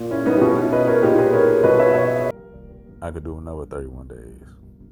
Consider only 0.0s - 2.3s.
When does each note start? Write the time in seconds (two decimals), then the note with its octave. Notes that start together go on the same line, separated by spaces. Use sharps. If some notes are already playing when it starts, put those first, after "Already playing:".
Already playing: A#2
0.11 C#4 E4
0.26 B3 D#4
0.37 G4
0.41 B2 C#4 E4
0.72 B4 D#5
0.87 A#4 C#5
1.02 A#2 D#4 G4
1.18 G#4 B4
1.33 A#4 C#5
1.63 B2 B4 D#5
1.79 C#5 E5
1.94 C#5 E5